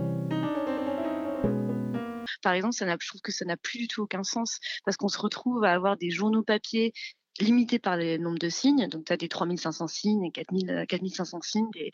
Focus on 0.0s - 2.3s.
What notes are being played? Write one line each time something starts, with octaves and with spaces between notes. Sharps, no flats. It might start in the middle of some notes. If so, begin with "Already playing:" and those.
Already playing: C3 E3 G3 C4 C#4
D#4
D4
C#4
C4
C4
C#4
E4
D#4
C#4
C4
B2 G#3 B3 C#4
B3
A#3